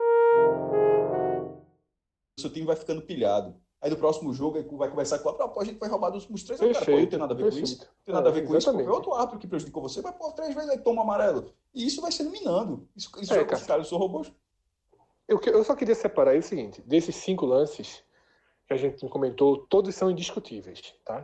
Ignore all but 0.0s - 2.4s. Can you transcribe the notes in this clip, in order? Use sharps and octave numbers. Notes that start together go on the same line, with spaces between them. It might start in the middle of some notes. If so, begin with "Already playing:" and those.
Already playing: A#4
F2 C3 D#3
G#4
F#4